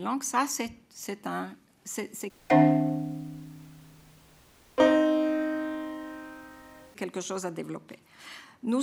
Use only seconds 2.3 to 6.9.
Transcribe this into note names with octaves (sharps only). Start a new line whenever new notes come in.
D#3 C4 D4 C5 E5 F#5
C4 D#4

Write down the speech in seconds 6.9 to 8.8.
quelque chose à développer. Nous